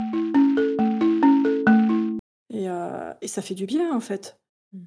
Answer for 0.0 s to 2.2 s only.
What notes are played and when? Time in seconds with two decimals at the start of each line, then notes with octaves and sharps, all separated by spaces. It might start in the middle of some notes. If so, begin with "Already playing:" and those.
Already playing: A3
0.13 E4
0.34 C#4
0.57 A4
0.79 A3
1.01 E4
1.23 C#4
1.45 A4
1.67 A3
1.89 E4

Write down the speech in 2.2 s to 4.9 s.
et, euh, et ça fait du bien en fait.